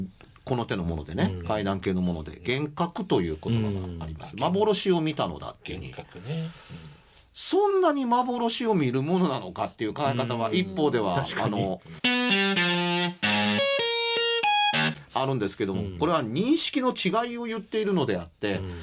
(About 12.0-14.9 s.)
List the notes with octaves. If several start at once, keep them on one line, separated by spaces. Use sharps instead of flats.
B3
G3
F3
G#2
C#5
A#4
A#4
G#5
D#2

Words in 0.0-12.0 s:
この手のものでね、階段系のもので、幻覚という言葉があります。幻を見たのだっていう。にね。そんなに幻を見るものなのかっていう考え方は一方では、あの、